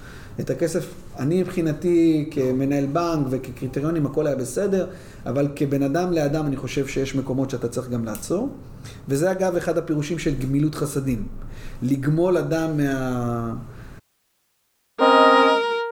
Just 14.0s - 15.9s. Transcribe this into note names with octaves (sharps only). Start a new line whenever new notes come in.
C4 C#4 A#4 D#5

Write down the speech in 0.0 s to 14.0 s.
את הכסף. אני מבחינתי כמנהל בנק וכקריטריונים הכל היה בסדר, אבל כבן אדם לאדם אני חושב שיש מקומות שאתה צריך גם לעצור. וזה אגב אחד הפירושים של גמילות חסדים. לגמול אדם מה...